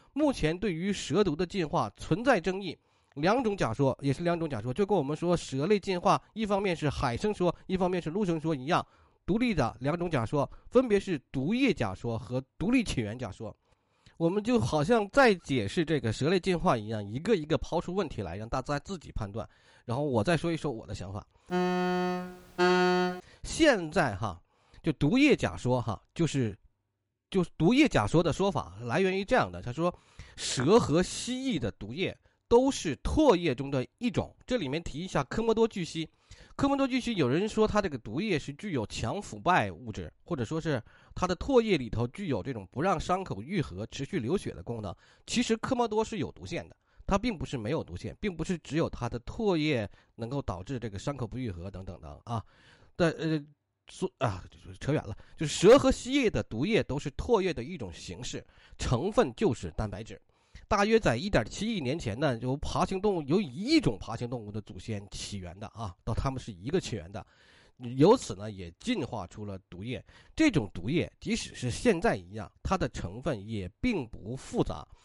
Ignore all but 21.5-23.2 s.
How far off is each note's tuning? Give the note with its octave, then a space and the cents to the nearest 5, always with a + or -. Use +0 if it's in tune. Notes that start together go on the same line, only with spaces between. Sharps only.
F#3 -45
F#3 -40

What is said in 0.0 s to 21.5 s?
目前对于蛇毒的进化存在争议，两种假说也是两种假说，就跟我们说蛇类进化，一方面是海生说，一方面是陆生说一样，独立的两种假说，分别是毒液假说和独立起源假说。我们就好像在解释这个蛇类进化一样，一个一个抛出问题来，让大家自己判断。然后我再说一说我的想法。